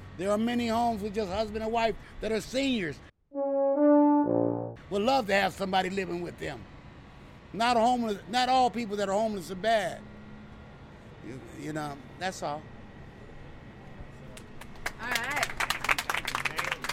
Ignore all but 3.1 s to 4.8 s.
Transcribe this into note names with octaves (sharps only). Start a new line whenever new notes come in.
C#4
D4
A#1